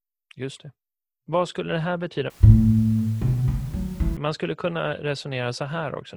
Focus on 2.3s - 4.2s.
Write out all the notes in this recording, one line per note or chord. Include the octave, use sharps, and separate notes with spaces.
A2
B2
D3
F#3
E3